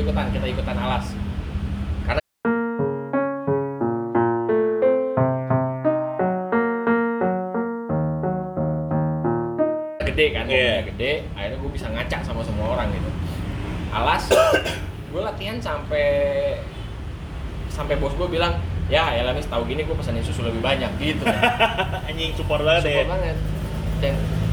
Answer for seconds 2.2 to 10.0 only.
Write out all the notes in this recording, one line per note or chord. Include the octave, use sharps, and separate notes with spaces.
A#3
C#3
C#4
C#3
A#2
A#2
A3
C4
C3
C3
D#4
F#3
A#3
A#3
F#3
A#3
D#2
F#3
D#2
D#2
A#2
D#4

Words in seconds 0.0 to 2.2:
ikutan, kita ikutan alas. Karena